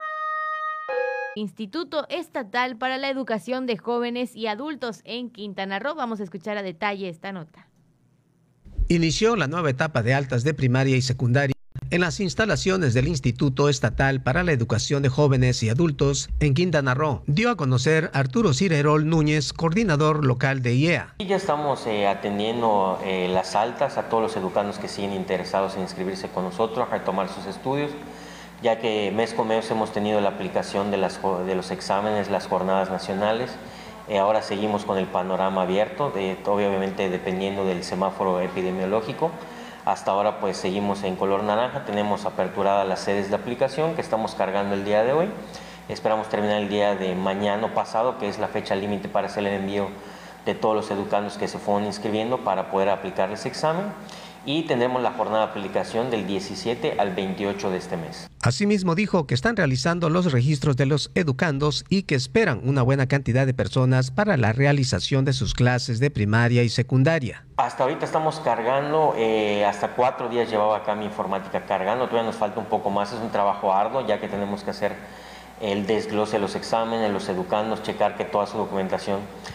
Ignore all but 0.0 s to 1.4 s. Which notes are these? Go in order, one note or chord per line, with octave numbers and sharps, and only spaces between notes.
D#5
B4 C5 G#5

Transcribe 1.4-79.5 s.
Instituto Estatal para la Educación de Jóvenes y Adultos en Quintana Roo. Vamos a escuchar a detalle esta nota. Inició la nueva etapa de altas de primaria y secundaria en las instalaciones del Instituto Estatal para la Educación de Jóvenes y Adultos en Quintana Roo, dio a conocer Arturo Cirerol Núñez, coordinador local de IEA. Y ya estamos eh, atendiendo eh, las altas a todos los educandos que siguen interesados en inscribirse con nosotros, a retomar sus estudios, ya que mes con mes hemos tenido la aplicación de, los exámenes, las jornadas nacionales. Ahora seguimos con el panorama abierto, obviamente dependiendo del semáforo epidemiológico. Hasta ahora pues seguimos en color naranja, tenemos aperturadas las sedes de aplicación que estamos cargando el día de hoy. Esperamos terminar el día de mañana pasado, que es la fecha límite para hacer el envío de todos los educandos que se fueron inscribiendo para poder aplicar ese examen y tendremos la jornada de aplicación del 17 al 28 de este mes. Asimismo dijo que están realizando los registros de los educandos y que esperan una buena cantidad de personas para la realización de sus clases de primaria y secundaria. Hasta ahorita estamos cargando, eh, hasta cuatro días llevaba acá mi informática cargando, todavía nos falta un poco más, es un trabajo arduo ya que tenemos que hacer el desglose de los exámenes, los educandos, checar que toda su documentación